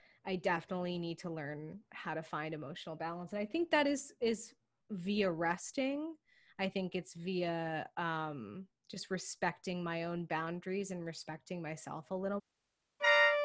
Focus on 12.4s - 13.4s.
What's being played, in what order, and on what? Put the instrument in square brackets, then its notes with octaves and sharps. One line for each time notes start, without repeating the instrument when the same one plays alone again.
[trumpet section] B4 F5 A#5 [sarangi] D5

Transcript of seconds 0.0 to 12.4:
I definitely need to learn how to find emotional balance. And I think that is is via resting. I think it's via um, just respecting my own boundaries and respecting myself a little